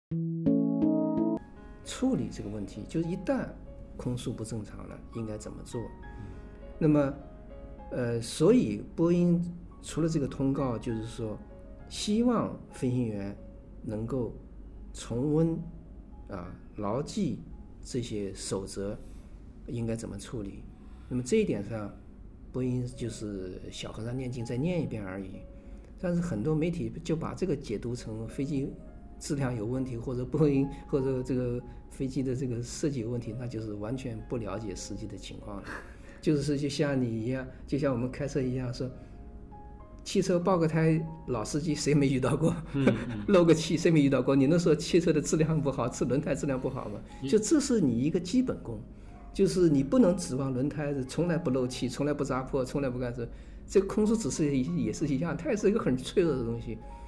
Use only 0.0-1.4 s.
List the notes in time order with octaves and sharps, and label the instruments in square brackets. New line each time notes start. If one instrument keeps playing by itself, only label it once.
[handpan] E3
A3 C#4
A3 D#4
A3 E4